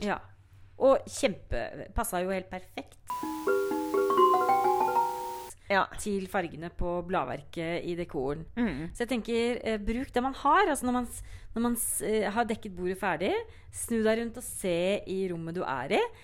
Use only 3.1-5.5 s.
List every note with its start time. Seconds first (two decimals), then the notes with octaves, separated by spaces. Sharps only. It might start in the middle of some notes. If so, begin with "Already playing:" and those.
Already playing: B5
3.23 D#4
3.47 G4 B4
3.71 D#4
3.94 G4 B4
4.10 C#6
4.17 F#4 C6
4.34 F#5
4.41 B4
4.49 G5
4.64 F#4 G#5
4.81 A5
4.88 B4
4.96 A#5